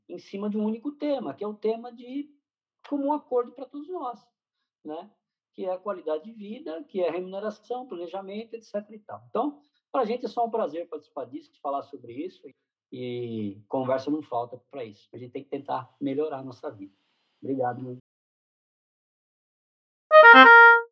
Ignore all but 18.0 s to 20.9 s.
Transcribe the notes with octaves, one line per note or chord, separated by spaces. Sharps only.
D#5
A#4
C4
A#4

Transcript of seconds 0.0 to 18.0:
em cima de um único tema, que é o tema de comum acordo para todos nós, né? que é a qualidade de vida, que é remuneração, planejamento, etc. E tal. Então, para a gente é só um prazer participar disso, falar sobre isso, e conversa não falta para isso. A gente tem que tentar melhorar a nossa vida. Obrigado mais